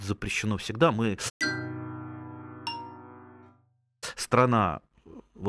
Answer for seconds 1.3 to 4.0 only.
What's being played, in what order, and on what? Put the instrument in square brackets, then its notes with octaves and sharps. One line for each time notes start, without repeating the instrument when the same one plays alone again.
[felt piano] G2 B2 D#3 [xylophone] F6 G6 B6
[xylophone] A#5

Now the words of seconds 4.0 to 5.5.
страна в